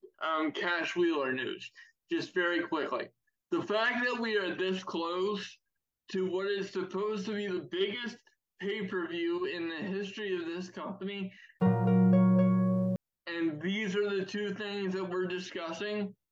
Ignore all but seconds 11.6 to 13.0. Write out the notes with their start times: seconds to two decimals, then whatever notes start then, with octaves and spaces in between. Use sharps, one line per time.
11.61 A#2 F#3 A#4
11.87 A#4
12.13 C#5
12.39 C#5